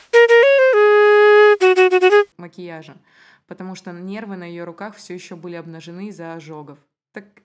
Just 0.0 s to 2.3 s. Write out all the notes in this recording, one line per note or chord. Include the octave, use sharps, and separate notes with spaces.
A#4
A#4
C#5
C5
G#4
F#4
F#4
F#4
F#4
G#4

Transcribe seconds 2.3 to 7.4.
макияжа, потому что нервы на ее руках все еще были обнажены из-за ожогов. Так